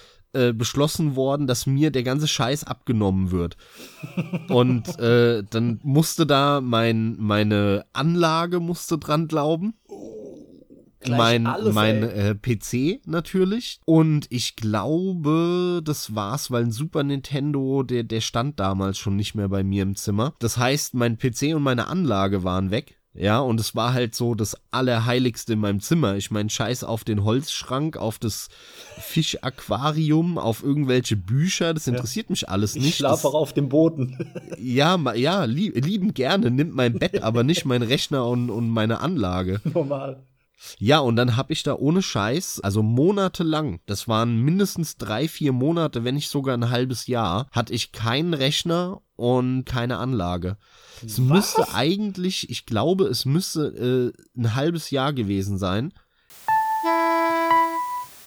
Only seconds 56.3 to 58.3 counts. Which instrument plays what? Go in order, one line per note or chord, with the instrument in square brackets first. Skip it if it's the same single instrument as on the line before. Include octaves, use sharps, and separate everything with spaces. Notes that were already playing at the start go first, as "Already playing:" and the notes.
[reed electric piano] A5
[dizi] E4
[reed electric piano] B5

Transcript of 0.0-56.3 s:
äh, beschlossen worden, dass mir der ganze Scheiß abgenommen wird. und äh, dann musste da mein meine Anlage musste dran glauben mein, alles, mein äh, PC natürlich. Und ich glaube, das war's, weil ein Super Nintendo, der, der stand damals schon nicht mehr bei mir im Zimmer. Das heißt, mein PC und meine Anlage waren weg. Ja, und es war halt so das Allerheiligste in meinem Zimmer. Ich mein, scheiß auf den Holzschrank, auf das Fischaquarium, auf irgendwelche Bücher, das interessiert ja. mich alles nicht. Ich schlafe auch auf dem Boden. ja, ja, lieb, lieben gerne, nimmt mein Bett, aber nicht mein Rechner und, und meine Anlage. Normal. Ja, und dann habe ich da ohne Scheiß, also monatelang, das waren mindestens drei, vier Monate, wenn nicht sogar ein halbes Jahr, hatte ich keinen Rechner und keine Anlage. Es Was? müsste eigentlich, ich glaube, es müsste äh, ein halbes Jahr gewesen sein.